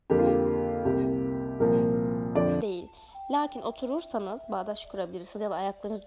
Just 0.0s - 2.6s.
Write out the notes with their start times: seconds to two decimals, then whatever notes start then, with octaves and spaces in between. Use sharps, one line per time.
0.10 F2 D3 A#3 G4
0.19 F4
0.27 G4
0.85 C2 C3 A#3 G4
1.60 C2 A#2 F3 A#3 A#4
2.35 F2 D3 F3 D5